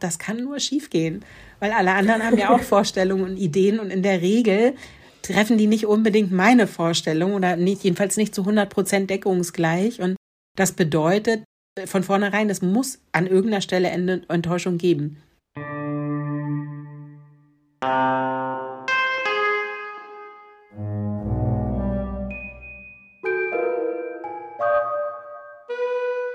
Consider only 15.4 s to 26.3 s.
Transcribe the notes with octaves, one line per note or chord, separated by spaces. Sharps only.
D3
C3
C5
G#4
G#2
B1 G#2
G3
D#7
F#4 A4 G#5 G6 D7
E4 F4 A#4 B4 D#5 F5
G#5
D5 F5 C#6 D#6 G6
B4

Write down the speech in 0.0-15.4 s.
Das kann nur schiefgehen, weil alle anderen haben ja auch Vorstellungen und Ideen und in der Regel treffen die nicht unbedingt meine Vorstellung oder nicht, jedenfalls nicht zu 100 Prozent deckungsgleich. Und das bedeutet von vornherein, es muss an irgendeiner Stelle Enttäuschung geben.